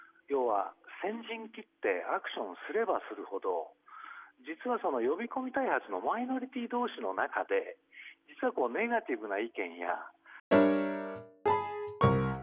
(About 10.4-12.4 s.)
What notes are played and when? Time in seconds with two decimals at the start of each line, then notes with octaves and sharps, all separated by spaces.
10.51 G3 D4 A#4 C#5 E5
11.46 G#4 A5 B5
12.01 C2 A#4 C#6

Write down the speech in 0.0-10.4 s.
要は先陣切ってアクションすればするほど実はその呼び込み開発のマイノリティ同士の中で実はこうネガティブな意見や、